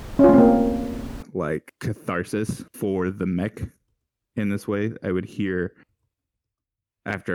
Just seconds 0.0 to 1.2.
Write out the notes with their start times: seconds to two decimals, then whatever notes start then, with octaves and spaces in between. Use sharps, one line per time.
0.19 C#4
0.24 F4
0.29 A3
0.33 C4
0.38 A#3